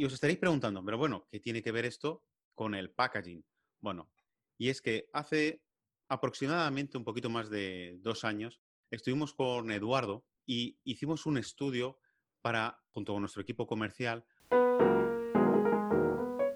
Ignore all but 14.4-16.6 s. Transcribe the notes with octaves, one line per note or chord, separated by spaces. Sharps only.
B3 B4
C#2 C#3 F#3 A#3 A#4
E1 E2 D#3 F#3 G#3 G#4
A#4
G#3 G#4
A#4
G#3 G#4
E1 E2 D#3 F#3 A#3 A#4
B3 B4
C#5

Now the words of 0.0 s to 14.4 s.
os estaréis preguntando, pero bueno, ¿qué tiene que ver esto con el packaging? Bueno, y es que hace aproximadamente un poquito más de dos años estuvimos con Eduardo y hicimos un estudio para, junto con nuestro equipo comercial,